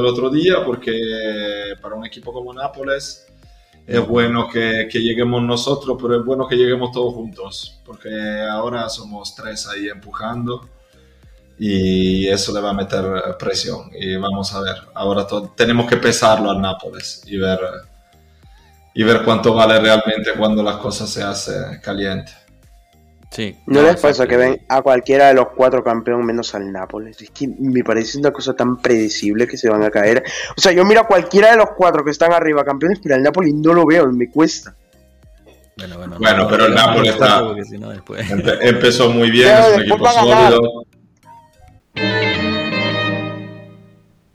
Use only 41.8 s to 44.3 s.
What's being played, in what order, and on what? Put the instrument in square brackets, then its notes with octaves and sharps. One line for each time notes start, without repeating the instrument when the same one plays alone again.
[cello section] A2 G3 D#4 A4 [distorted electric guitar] C5
[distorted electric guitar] B4
C5
[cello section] F#2 D#3 A3 D#4 [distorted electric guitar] D#5
[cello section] A2 E3 G3 D#4 [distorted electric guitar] C5
[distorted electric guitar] D#5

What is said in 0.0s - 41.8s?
otro día porque para un equipo como Nápoles es bueno que, lleguemos nosotros, pero es bueno que lleguemos todos juntos, porque ahora somos tres ahí empujando y eso le va a meter presión. Y vamos a ver, ahora tenemos que pesarlo al Nápoles y ver, y ver cuánto vale realmente cuando las cosas se hacen calientes. ¿No, les pasa que ven a cualquiera de los cuatro campeones menos al Nápoles? Es que me parece una cosa tan predecible que se van a caer. O sea, yo miro a cualquiera de los cuatro que están arriba campeones, pero al Nápoles no lo veo, me cuesta. Bueno, bueno, bueno pero el Nápoles está... empezó muy bien, es un equipo sólido.